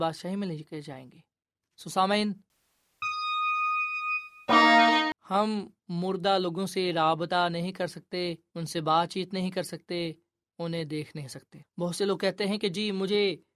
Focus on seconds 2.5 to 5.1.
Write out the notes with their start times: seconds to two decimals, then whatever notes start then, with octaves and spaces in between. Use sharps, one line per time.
3.02 D#6
4.49 A#3 D#4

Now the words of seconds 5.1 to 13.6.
ہم مردہ لوگوں سے رابطہ نہیں کر سکتے، ان سے بات چیت نہیں کر سکتے، انہیں دیکھ نہیں سکتے۔ بہت سے لوگ کہتے ہیں کہ جی مجھے